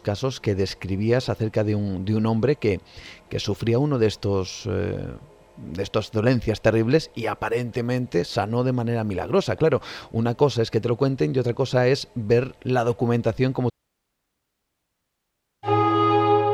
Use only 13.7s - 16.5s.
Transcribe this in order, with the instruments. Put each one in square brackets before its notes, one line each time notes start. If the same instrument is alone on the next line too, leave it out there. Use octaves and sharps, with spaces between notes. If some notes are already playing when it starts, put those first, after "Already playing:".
[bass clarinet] A2 [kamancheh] G#4